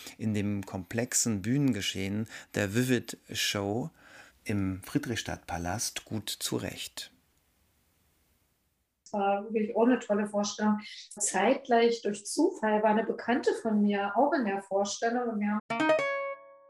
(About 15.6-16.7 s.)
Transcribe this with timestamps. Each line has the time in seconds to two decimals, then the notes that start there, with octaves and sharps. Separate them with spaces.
15.70 A#3
15.80 D#4
15.89 D#5
15.99 C#5